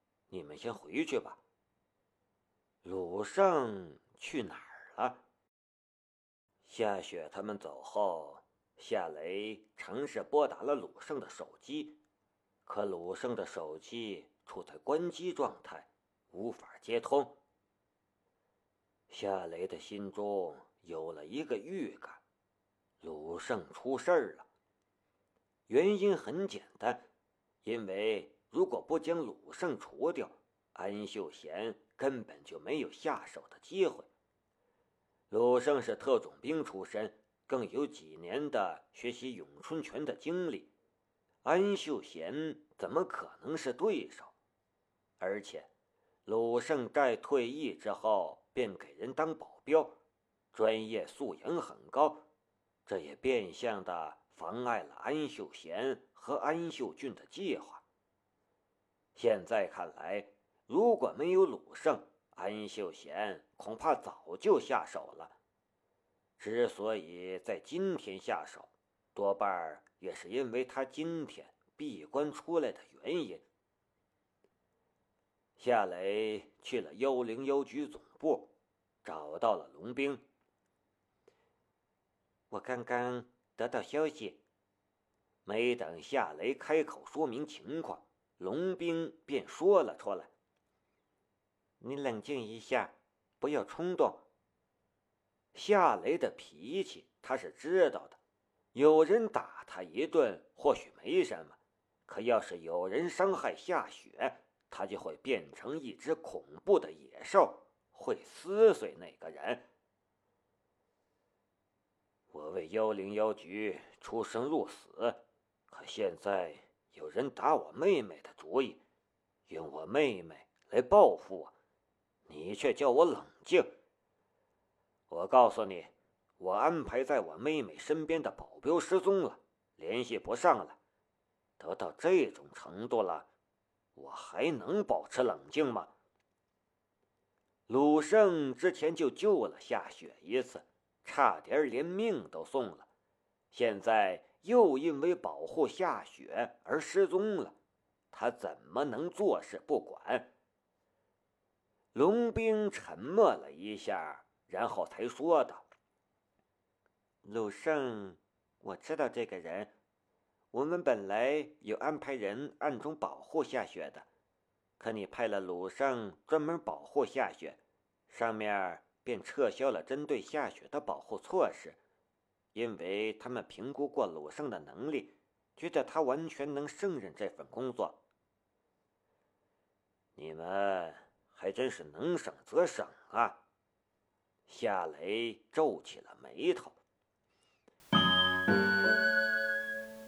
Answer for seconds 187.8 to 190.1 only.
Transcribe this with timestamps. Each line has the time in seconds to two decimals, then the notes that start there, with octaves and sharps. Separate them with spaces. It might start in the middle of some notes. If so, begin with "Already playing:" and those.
187.93 F#2 D#6 G#6 F#7 G7
188.48 G2 G3 A#3 F#6
188.84 A3 C#5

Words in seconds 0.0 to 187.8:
你们先回去吧。鲁胜去哪儿了？夏雪他们走后，夏雷尝试拨打了鲁胜的手机，可鲁胜的手机处在关机状态，无法接通。夏雷的心中。有了一个预感，鲁胜出事儿了。原因很简单，因为如果不将鲁胜除掉，安秀贤根本就没有下手的机会。鲁胜是特种兵出身，更有几年的学习咏春拳的经历，安秀贤怎么可能是对手？而且，鲁胜在退役之后便给人当保镖。专业素养很高，这也变相的妨碍了安秀贤和安秀俊的计划。现在看来，如果没有鲁胜，安秀贤恐怕早就下手了。之所以在今天下手，多半也是因为他今天闭关出来的原因。夏雷去了幺零幺局总部。找到了龙兵。我刚刚得到消息，没等夏雷开口说明情况，龙兵便说了出来：“你冷静一下，不要冲动。”夏雷的脾气他是知道的，有人打他一顿或许没什么，可要是有人伤害夏雪，他就会变成一只恐怖的野兽，会撕碎那个人。我为幺零幺局出生入死，可现在有人打我妹妹的主意，用我妹妹来报复我，你却叫我冷静。我告诉你，我安排在我妹妹身边的保镖失踪了，联系不上了。都到这种程度了，我还能保持冷静吗？鲁胜之前就救了夏雪一次，差点连命都送了，现在又因为保护夏雪而失踪了，他怎么能坐视不管？龙兵沉默了一下。然后才说道：“鲁胜，我知道这个人。我们本来有安排人暗中保护夏雪的，可你派了鲁胜专门保护夏雪，上面便撤销了针对夏雪的保护措施，因为他们评估过鲁胜的能力，觉得他完全能胜任这份工作。你们还真是能省则省啊！”夏雷皱起了眉头。